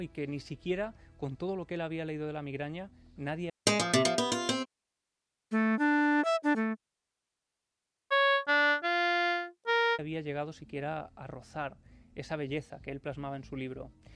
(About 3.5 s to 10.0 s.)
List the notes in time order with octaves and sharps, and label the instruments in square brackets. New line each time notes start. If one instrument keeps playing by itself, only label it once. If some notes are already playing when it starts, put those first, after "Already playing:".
[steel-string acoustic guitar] G#3
F3
C3
F3
B3
F4
C4
[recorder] A3
D4
E5
D4
A3
[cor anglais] C#5
D4
F4
A#4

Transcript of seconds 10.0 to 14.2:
había llegado siquiera a rozar esa belleza que él plasmaba en su libro.